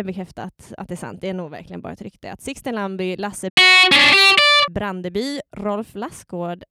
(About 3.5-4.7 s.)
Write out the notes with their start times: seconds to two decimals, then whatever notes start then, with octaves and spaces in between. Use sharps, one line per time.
3.58 F#4
3.92 C#4 D4
4.13 G4
4.38 D5